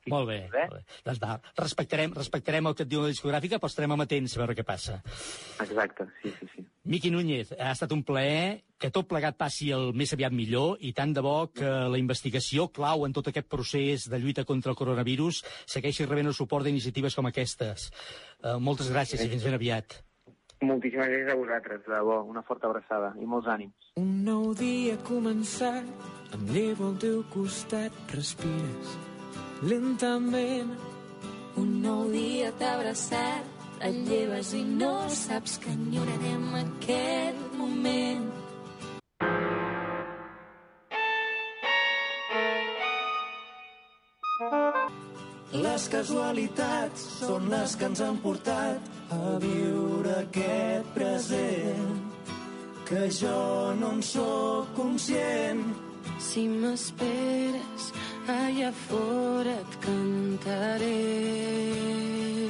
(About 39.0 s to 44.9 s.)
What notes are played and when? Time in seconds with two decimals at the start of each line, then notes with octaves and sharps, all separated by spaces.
39.20 A1 G#2 E3 F3 G#4 G6
40.91 A4 A5
41.62 C#5 A#5
42.29 A3 A#4
42.77 F#5 D#6
44.23 D#6
44.40 A#3
44.51 D4
44.74 C5